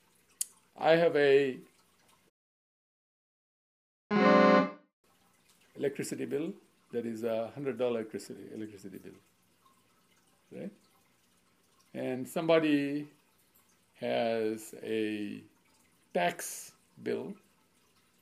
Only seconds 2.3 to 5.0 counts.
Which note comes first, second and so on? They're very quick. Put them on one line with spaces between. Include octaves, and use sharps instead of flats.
G#3 F#3 C4 D4